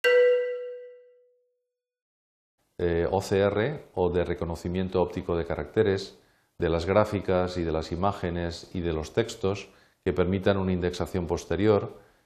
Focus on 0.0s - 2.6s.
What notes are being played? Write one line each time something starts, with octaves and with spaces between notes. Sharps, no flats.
B4 G6 B6 F7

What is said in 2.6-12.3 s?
eh, OCR o de reconocimiento óptico de caracteres de las gráficas y de las imágenes y de los textos que permitan una indexación posterior.